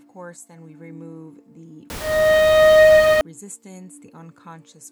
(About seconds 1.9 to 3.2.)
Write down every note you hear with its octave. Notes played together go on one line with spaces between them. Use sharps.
D#5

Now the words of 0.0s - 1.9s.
of course, then we remove the